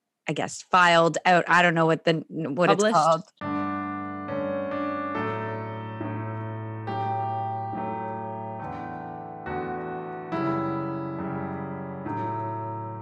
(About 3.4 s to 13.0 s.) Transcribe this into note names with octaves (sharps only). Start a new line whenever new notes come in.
G2 D3 A3 D4
G2 D3 A3 C#4
D4
A2 F#3 A3 A4
A2 F#3 A3
A2 F#3 A3 G4
A2 F#3 A3
E2 D3 A3
E2 D3 A3 F#4
F#2 C#3 G3 E4
F#2 C#3 G3
A2 F#3 A3